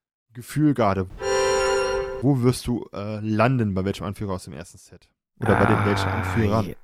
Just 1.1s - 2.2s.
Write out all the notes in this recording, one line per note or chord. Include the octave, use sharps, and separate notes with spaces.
G4 A4 B4 C5 F6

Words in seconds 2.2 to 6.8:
Wo wirst du äh, landen bei welchem Anführer aus dem ersten Set? Oder bei den welchen Ah, Anführern?